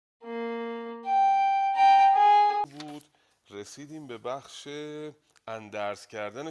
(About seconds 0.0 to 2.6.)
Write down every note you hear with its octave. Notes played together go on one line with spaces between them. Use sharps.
A#3
G5
G5 A#5
G#4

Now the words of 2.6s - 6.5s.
بود. رسیدیم به بخش اندرز کردن